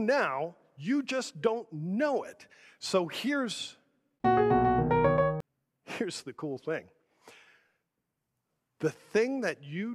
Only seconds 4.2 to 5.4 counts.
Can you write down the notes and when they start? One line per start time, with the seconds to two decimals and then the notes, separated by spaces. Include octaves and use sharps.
4.24 A#2 F#4
4.37 G#4
4.50 B1 F#4
4.65 F#4
4.78 D#3
4.91 A#4
5.04 D#3 C#5
5.18 C#5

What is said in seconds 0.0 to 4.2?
now, you just don't know it. So here's,